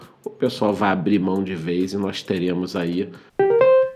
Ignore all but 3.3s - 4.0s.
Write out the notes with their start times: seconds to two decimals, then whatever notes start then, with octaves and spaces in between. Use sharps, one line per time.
3.39 G4
3.50 A#4
3.61 C5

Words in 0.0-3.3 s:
o pessoal vai abrir mão de vez e nós teremos aí